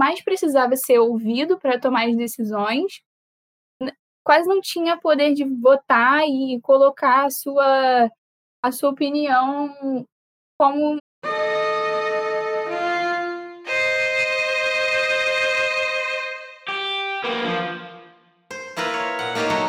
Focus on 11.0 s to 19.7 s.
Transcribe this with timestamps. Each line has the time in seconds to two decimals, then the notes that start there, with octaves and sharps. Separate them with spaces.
11.24 A4 D#5
12.69 F4
13.67 C5 D#5
16.69 G4
17.24 A#3 B3
17.44 F3
18.51 C5
18.77 A#3 E4 F4 A#4 B4
18.94 C#5
19.19 A#2 F#5
19.35 A#3 D#4 F4 G4 C#5 D#5
19.50 F#3 A3 F#4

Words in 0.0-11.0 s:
mais precisava ser ouvido para tomar as decisões quase não tinha poder de votar e colocar a sua, a sua opinião como